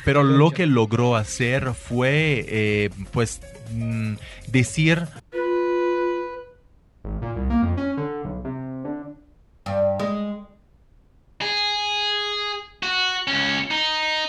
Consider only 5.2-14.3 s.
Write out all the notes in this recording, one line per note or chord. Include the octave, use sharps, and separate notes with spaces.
F4 B4
G#1
A#2
C2
A#3
F2
C#4
D3
B1
C3
D3
G2
G#3
G#4
F#4
C#2 C#4
D#4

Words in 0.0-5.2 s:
Pero lo que logró hacer fue, eh, pues, mm, decir